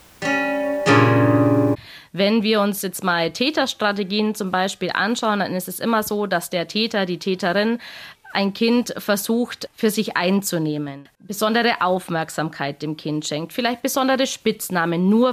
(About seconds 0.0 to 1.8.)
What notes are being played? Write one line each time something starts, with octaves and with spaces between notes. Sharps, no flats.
G3 C#4
G2 A#2 C#3 G3 G#3